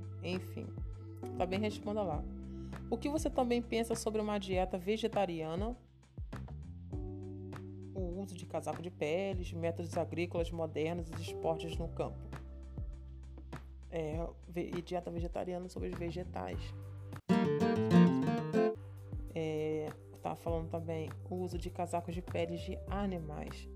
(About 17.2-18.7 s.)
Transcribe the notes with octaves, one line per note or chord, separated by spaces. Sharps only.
G3 A#3 D#4
D3
G3 A#3 D#4
A2
F3 A#3 D#4
C3
D#3 A#3
D#3
A3 C4 F4